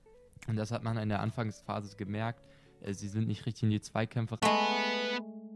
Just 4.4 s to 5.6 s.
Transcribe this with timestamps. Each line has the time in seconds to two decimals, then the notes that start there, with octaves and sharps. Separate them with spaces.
4.42 G#3 A3 B3 B4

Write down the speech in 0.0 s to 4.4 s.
Und das hat man in der Anfangsphase gemerkt. Äh, sie sind nicht richtig in die Zweikämpfe